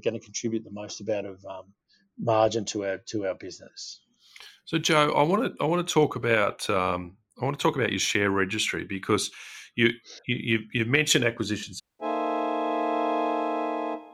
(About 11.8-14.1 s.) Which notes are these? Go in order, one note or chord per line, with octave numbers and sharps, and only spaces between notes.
A#3 D#4 A4 C5 E5 G#5